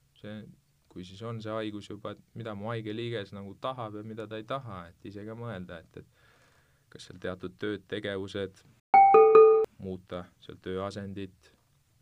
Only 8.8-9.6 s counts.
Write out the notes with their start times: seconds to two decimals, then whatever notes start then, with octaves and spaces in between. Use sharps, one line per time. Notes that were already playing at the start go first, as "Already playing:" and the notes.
8.94 G5
9.14 A4
9.35 A4